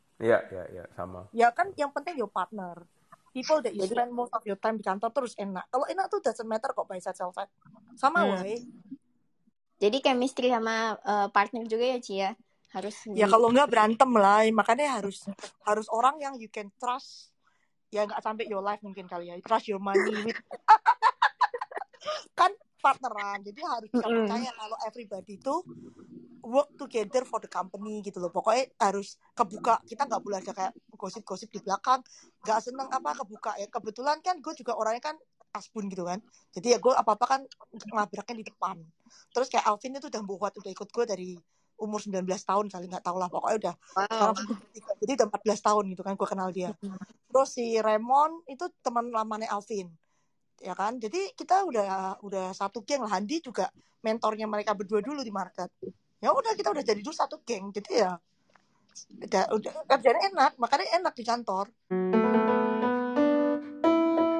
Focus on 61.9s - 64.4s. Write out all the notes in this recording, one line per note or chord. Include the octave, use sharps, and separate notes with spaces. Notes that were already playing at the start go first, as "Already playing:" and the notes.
Already playing: F#3
A3
B3
A3
B3
B3
D4
E4
E4